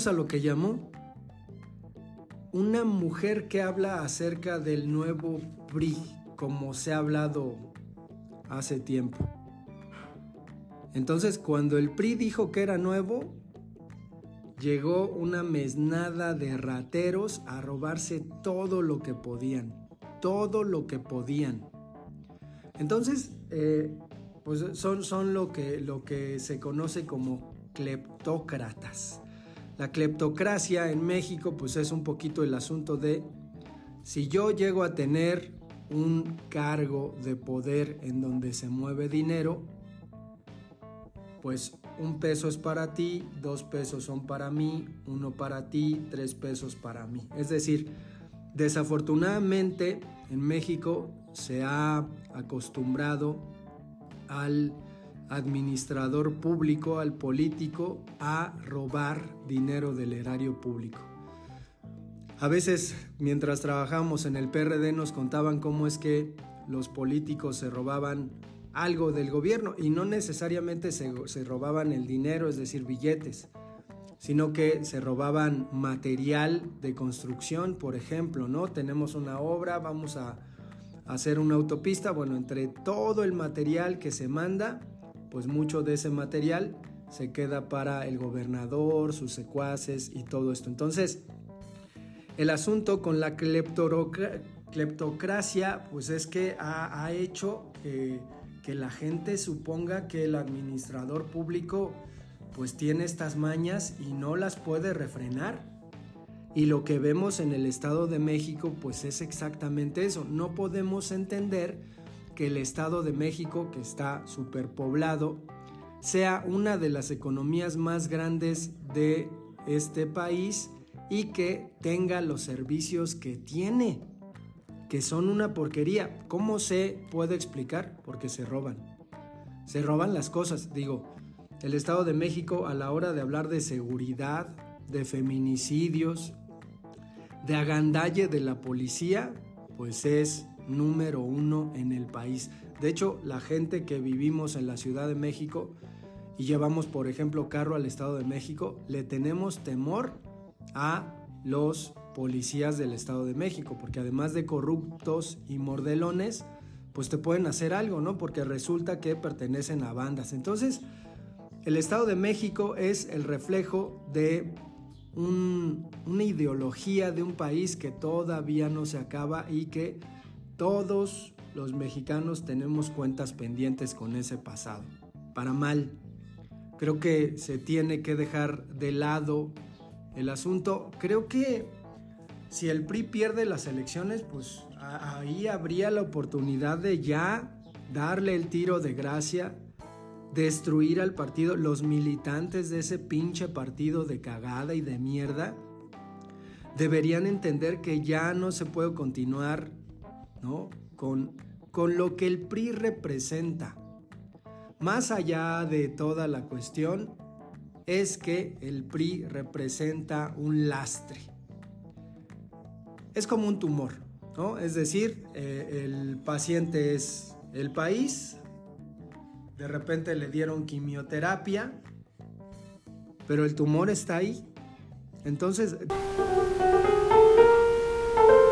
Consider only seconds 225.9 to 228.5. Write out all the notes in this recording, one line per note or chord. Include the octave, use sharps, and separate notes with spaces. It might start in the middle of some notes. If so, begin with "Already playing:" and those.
Already playing: G4
G4
F#4
G4
F#4
G4
G#4
A4
A#4
A4
C5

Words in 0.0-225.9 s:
es a lo que llamó una mujer que habla acerca del nuevo PRI, como se ha hablado hace tiempo. Entonces, cuando el PRI dijo que era nuevo, llegó una mesnada de rateros a robarse todo lo que podían, todo lo que podían. Entonces, eh, pues son, son lo, que, lo que se conoce como cleptócratas. La cleptocracia en México pues es un poquito el asunto de si yo llego a tener un cargo de poder en donde se mueve dinero, pues un peso es para ti, dos pesos son para mí, uno para ti, tres pesos para mí. Es decir, desafortunadamente en México se ha acostumbrado al administrador público, al político, a robar dinero del erario público. A veces, mientras trabajamos en el PRD, nos contaban cómo es que los políticos se robaban algo del gobierno y no necesariamente se, se robaban el dinero, es decir, billetes, sino que se robaban material de construcción, por ejemplo, ¿no? Tenemos una obra, vamos a hacer una autopista, bueno, entre todo el material que se manda, pues mucho de ese material se queda para el gobernador, sus secuaces y todo esto. Entonces, el asunto con la cleptocracia, pues es que ha, hecho que, que la gente suponga que el administrador público pues tiene estas mañas y no las puede refrenar. Y lo que vemos en el Estado de México pues es exactamente eso. No podemos entender que el Estado de México, que está superpoblado, sea una de las economías más grandes de este país y que tenga los servicios que tiene, que son una porquería. ¿Cómo se puede explicar? Porque se roban. Se roban las cosas. Digo, el Estado de México a la hora de hablar de seguridad, de feminicidios, de agandalle de la policía, pues es número uno en el país. De hecho, la gente que vivimos en la Ciudad de México y llevamos, por ejemplo, carro al Estado de México, le tenemos temor a los policías del Estado de México, porque además de corruptos y mordelones, pues te pueden hacer algo, ¿no? Porque resulta que pertenecen a bandas. Entonces, el Estado de México es el reflejo de una ideología de un país que todavía no se acaba y que todos los mexicanos tenemos cuentas pendientes con ese pasado. Para mal. Creo que se tiene que dejar de lado el asunto. Creo que si el PRI pierde las elecciones, pues ahí habría la oportunidad de ya darle el tiro de gracia, destruir al partido, los militantes de ese pinche partido de cagada y de mierda. Deberían entender que ya no se puede continuar ¿no? con, con lo que el PRI representa. Más allá de toda la cuestión, es que el PRI representa un lastre. Es como un tumor, ¿no? Es decir, eh, el paciente es el país, de repente le dieron quimioterapia, pero el tumor está ahí. Entonces,